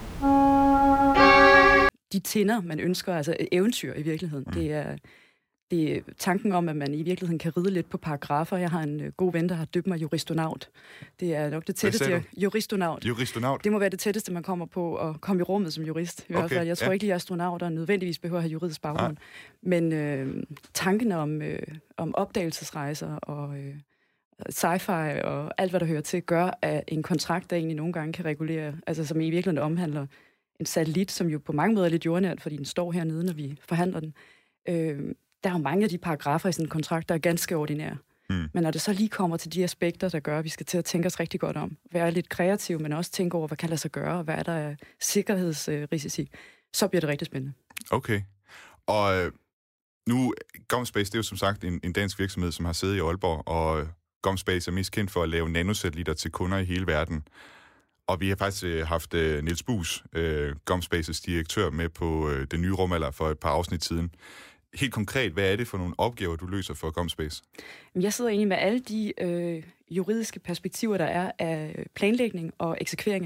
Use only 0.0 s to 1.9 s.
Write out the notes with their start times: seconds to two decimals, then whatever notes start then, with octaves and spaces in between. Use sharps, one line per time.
0.22 C#4
1.15 G4 C#5